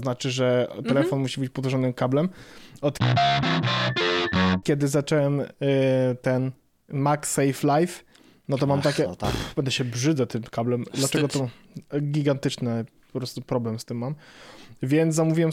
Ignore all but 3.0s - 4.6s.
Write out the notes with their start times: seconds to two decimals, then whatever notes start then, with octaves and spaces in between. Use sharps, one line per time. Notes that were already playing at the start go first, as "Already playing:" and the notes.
3.01 B1 B2
3.16 C#2 F5
3.43 E3 C4
3.63 B1 D5
3.97 F4 A4
4.33 F#2 F#3